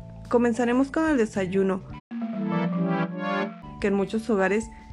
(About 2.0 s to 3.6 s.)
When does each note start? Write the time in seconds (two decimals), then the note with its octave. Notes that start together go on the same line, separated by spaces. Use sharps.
2.11 A#3
2.22 A3
2.33 E3 G3 A#3 E4 A4
2.52 F3
2.72 E3 F3 G3 C#4 E4 G4
3.11 G3 D4 F4 C#5
3.40 A3